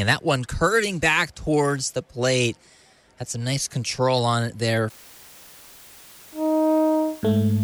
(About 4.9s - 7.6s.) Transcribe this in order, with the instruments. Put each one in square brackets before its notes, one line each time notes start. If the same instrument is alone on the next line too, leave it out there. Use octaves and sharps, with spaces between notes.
[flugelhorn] D#4
[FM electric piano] G#2 A3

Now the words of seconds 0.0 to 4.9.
and that one curving back towards the plate. Had some nice control on it there